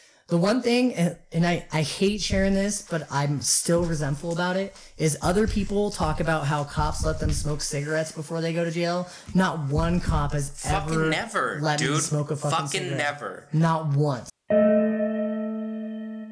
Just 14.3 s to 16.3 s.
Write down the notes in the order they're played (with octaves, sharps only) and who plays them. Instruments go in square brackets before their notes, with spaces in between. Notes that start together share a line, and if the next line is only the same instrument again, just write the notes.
[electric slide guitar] A3 D#5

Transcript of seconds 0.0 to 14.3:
the one thing, and and I, I hate sharing this, but I'm still resentful about it, is other people talk about how cops let them smoke cigarettes before they go to jail. Not one cop has Fucking ever never, let me smoke a fucking, Fucking cigarette. never. Not once.